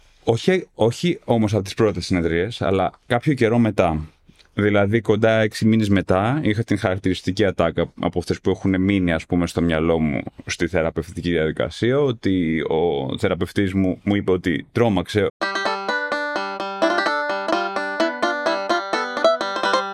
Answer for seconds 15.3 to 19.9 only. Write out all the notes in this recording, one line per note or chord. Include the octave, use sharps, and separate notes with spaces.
G3 G4
G4
G3 A4
D4 B4
D4
G3
G3
D4 E4
F4
G4
D4 A4
G3
E4
G3 F4
D4
B3 E4
D4 F4
G3 E4
G3 F4
B3 A4
D4
E5
G3
C5
G3 B4
C5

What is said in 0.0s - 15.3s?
όχι, όχι όμως από τις πρώτες συνεδρίες, αλλά κάποιο καιρό μετά. Δηλαδή κοντά έξι μήνες μετά είχα την χαρακτηριστική ατάκα από αυτές που έχουν μείνει ας πούμε στο μυαλό μου στη θεραπευτική διαδικασία ότι ο θεραπευτής μου μου είπε ότι τρόμαξε